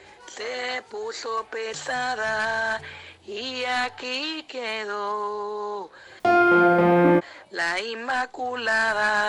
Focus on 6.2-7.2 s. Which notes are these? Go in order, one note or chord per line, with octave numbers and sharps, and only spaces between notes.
F4
F3
F3
D4